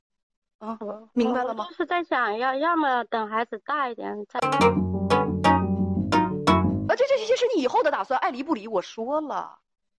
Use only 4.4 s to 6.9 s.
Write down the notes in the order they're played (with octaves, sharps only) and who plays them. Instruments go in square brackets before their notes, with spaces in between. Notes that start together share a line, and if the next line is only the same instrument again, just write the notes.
[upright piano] D3 [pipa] C4
[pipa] C#4
[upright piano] F#2 [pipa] A#3 C4
[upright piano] F#2
G3
[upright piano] D3 [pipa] B3 C#4
[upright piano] F#2
[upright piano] F#2 [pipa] C#4 D#4
[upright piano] G3
F#2
G#1
[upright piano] F#3 [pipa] D#4 F4
[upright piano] D3
[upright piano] F#2 [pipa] E4 F#4
[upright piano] G#1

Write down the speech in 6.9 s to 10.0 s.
而这这些是你以后的打算，爱离不离，我说了，